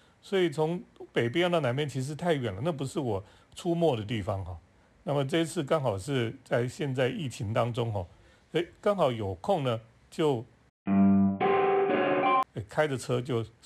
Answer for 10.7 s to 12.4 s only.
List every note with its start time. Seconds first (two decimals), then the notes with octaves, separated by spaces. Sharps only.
10.87 G2
11.41 G4 G#4 B4 C5 F#5 G5
11.89 C#4 D4 F#4 G#4 C5 C#5
12.23 G5 C6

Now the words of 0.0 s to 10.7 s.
所以从北边到南边其实太远了，那不是我出没的地方哈。那么这一次刚好是在现在疫情当中哈。哎，刚好有空呢，就